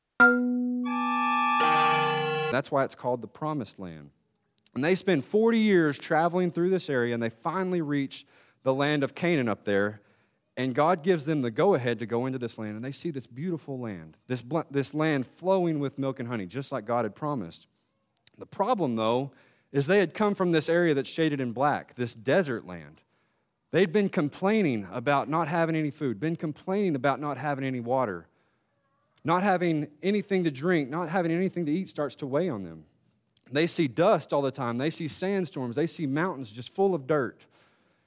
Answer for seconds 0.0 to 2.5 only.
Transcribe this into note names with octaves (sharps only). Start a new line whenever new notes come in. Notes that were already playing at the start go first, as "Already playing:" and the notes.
B3 F6
G#5 A5 D6
A#4 G5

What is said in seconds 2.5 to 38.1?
That's why it's called the promised land. And they spend 40 years traveling through this area, and they finally reach the land of Canaan up there. And God gives them the go ahead to go into this land, and they see this beautiful land, this, this land flowing with milk and honey, just like God had promised. The problem, though, is they had come from this area that's shaded in black, this desert land. They'd been complaining about not having any food, been complaining about not having any water, not having anything to drink, not having anything to eat starts to weigh on them. They see dust all the time. They see sandstorms. They see mountains just full of dirt.